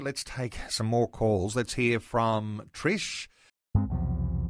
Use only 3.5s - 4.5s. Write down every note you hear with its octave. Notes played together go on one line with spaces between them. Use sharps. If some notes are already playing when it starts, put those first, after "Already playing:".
G2 G#3 C4
B1 E2 C3 F3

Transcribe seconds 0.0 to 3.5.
Let's take some more calls. Let's hear from Trish.